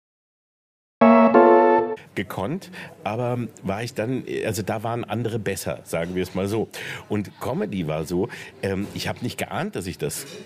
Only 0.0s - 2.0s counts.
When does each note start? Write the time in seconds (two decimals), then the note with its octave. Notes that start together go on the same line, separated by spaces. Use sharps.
1.01 A#3 C#5 E5 G#5 C#6
1.34 B3 F4 A4 C#5